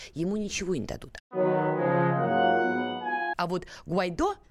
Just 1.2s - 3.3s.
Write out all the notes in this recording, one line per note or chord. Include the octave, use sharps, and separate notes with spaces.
D#3 F#3 B3
C#3 F3 G#3
G#2 F#3 A#3 F4 F#5
G#2 F#3 B3
F4 G#5